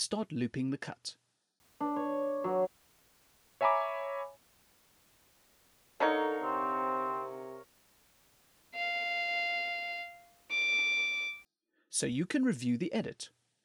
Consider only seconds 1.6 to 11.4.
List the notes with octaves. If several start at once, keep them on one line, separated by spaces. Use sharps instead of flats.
D4
C#5
F#3
C#5 E5 G#5 A#5 B5 D6
D3 D#4 A4 A#4 C#5 F5
C3 C4
F5
D6